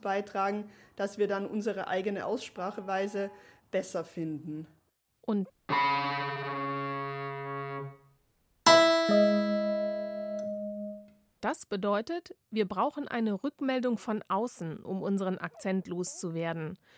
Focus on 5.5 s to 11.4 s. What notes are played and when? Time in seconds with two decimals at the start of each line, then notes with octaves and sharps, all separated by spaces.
5.70 C#3 B5
8.67 E4 B5
9.09 G#3 D#5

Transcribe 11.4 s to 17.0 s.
das bedeutet, wir brauchen eine Rückmeldung von außen, um unseren Akzent loszuwerden,